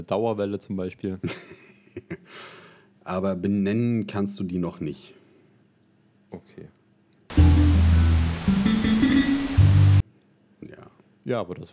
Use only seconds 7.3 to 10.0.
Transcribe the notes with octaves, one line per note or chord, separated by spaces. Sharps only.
E2 B2 D4
D4
G3
E3
G3
A3
A3
C#4
B3
C#4
G2 D3